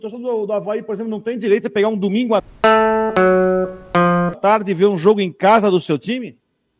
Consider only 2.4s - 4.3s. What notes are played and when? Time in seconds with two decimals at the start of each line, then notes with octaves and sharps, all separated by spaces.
2.64 A3
3.16 F#3
3.95 F3